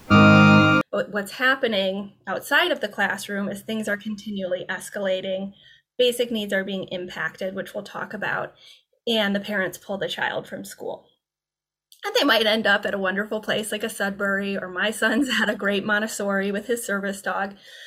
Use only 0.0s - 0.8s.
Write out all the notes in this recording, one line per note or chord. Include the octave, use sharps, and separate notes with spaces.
G#2 D#3 C4 D#4 D6 D#6 F6